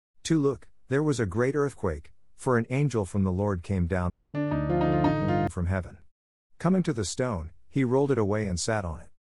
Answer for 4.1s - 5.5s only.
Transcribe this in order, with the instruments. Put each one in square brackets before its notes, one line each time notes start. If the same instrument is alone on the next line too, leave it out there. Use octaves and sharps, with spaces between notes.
[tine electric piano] D3 [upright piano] D4
[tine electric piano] D2 [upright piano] D#4
[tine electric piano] F3 [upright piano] F4
[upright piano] D#4
[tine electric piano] D3
[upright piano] F4
[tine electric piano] A1 [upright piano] D#4
[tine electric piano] G2
[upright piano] F4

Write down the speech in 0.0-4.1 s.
To look, there was a great earthquake, for an angel from the Lord came down